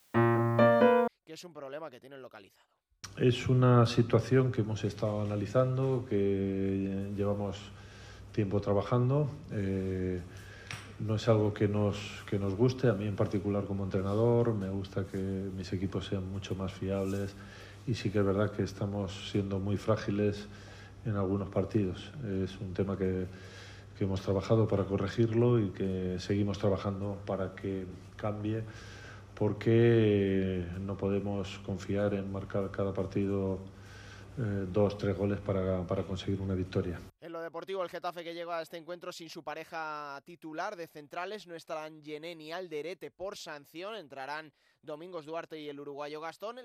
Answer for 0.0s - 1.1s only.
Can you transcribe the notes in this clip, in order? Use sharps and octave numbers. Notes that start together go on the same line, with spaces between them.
A#2
A#2
A#3 D5
A#3 B4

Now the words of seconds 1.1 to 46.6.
que es un problema que tienen localizado. Es una situación que hemos estado analizando, que llevamos tiempo trabajando. Eh, no es algo que nos, que nos guste, a mí en particular como entrenador, me gusta que mis equipos sean mucho más fiables y sí que es verdad que estamos siendo muy frágiles en algunos partidos. Es un tema que, que hemos trabajado para corregirlo y que seguimos trabajando para que cambie porque no podemos confiar en marcar cada partido eh, dos, tres goles para, para, conseguir una victoria. En lo deportivo, el Getafe que llega a este encuentro sin su pareja titular de centrales no estarán Yené ni Alderete por sanción, entrarán Domingos Duarte y el uruguayo Gastón.